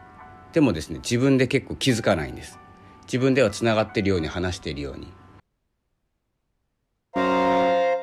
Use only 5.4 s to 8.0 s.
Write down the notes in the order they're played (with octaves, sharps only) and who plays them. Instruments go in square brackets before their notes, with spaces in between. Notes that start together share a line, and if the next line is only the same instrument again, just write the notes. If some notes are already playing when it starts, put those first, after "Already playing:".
[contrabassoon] F#2 [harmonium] C5 F5 A#5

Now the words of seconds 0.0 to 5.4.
でもですね自分で結構気づかないんです。自分ではつながってるように話しているように